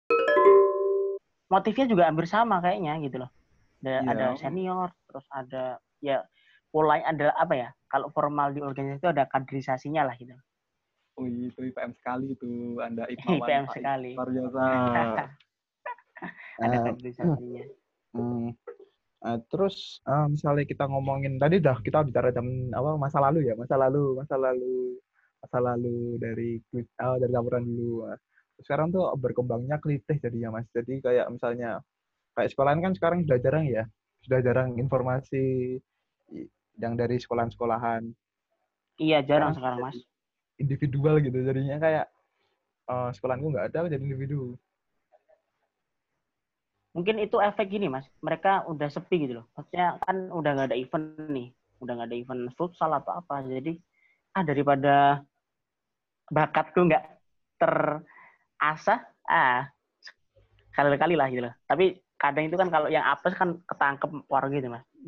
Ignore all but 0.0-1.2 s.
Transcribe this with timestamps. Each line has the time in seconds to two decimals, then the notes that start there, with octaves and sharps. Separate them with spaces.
0.10 A#4
0.19 C5
0.28 D5
0.36 F#4
0.45 G4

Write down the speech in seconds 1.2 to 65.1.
motifnya juga hampir sama kayaknya gitu loh. Ada, Iya. ada senior, terus ada ya polanya adalah apa ya? Kalau formal di organisasi itu ada kaderisasinya lah gitu. oh, itu IPM sekali itu anda IPM Pak. sekali. luar biasa Ada Eh, kaderisasinya. Hmm. Eh, terus eh, misalnya kita ngomongin tadi dah kita bicara jam apa masa lalu ya masa lalu masa lalu masa lalu dari oh, dari laporan dulu Mas. sekarang tuh berkembangnya klitih jadinya mas jadi kayak misalnya kayak sekolahan kan sekarang sudah jarang ya sudah jarang informasi yang dari sekolahan-sekolahan Iya jarang Sekarang mas. individual gitu jadinya kayak eh sekolahanku nggak ada jadi individu Mungkin itu efek gini mas. Mereka udah sepi gitu loh. Maksudnya kan udah nggak ada event nih, udah nggak ada event futsal atau apa. Jadi ah daripada bakatku nggak terasah, ah kali-kali lah gitu loh. Tapi kadang itu kan kalau yang apes kan ketangkep warga gitu mas.